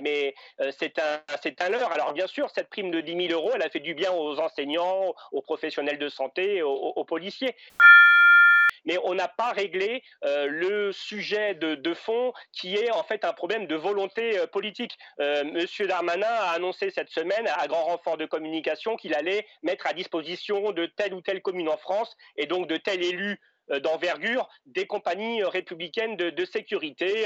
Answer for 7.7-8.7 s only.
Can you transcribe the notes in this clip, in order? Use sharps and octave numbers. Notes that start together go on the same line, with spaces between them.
F6 A6 D7